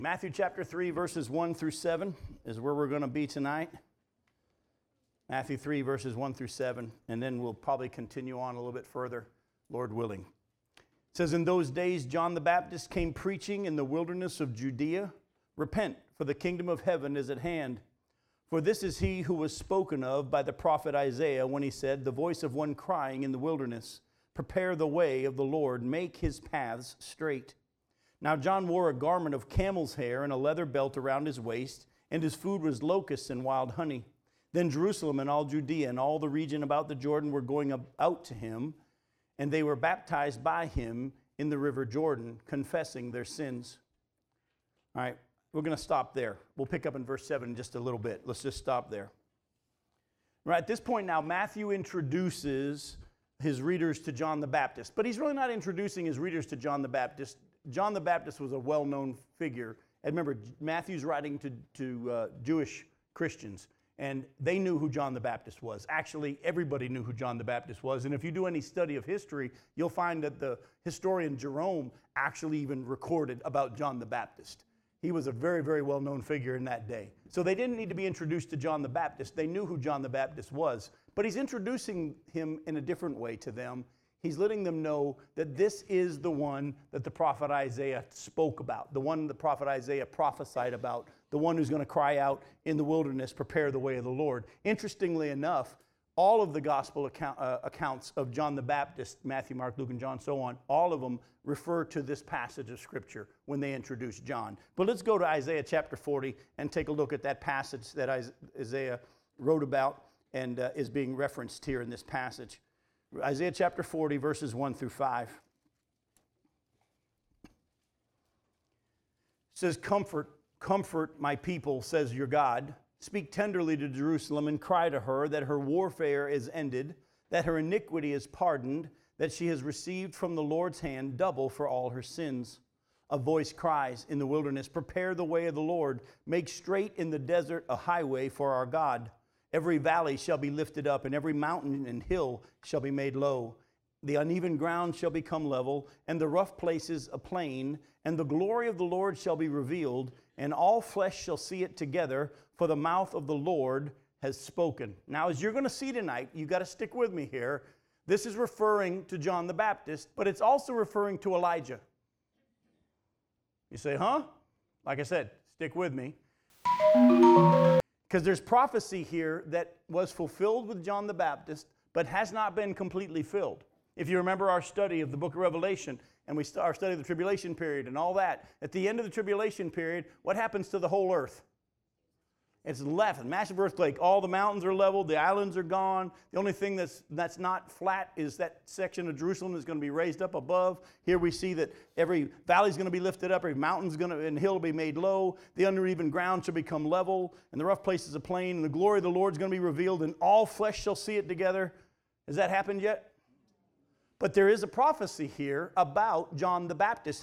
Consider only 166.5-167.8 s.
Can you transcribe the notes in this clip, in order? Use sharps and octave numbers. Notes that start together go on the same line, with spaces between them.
B5
D#5
B3
F4
A#5
E3
C5
C5